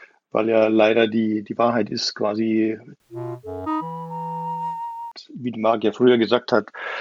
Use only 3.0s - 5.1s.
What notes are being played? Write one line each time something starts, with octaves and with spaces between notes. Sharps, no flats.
B2 F4
F#2 A4
D#4 B5
E3
A#5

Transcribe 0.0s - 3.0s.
weil ja leider die, die Wahrheit ist quasi,